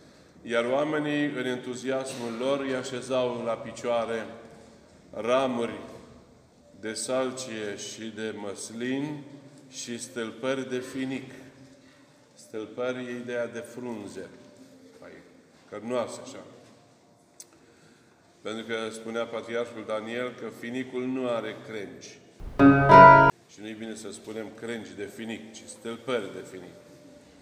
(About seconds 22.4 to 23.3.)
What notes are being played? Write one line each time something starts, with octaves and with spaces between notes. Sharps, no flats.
C#3
E4 A#4 B4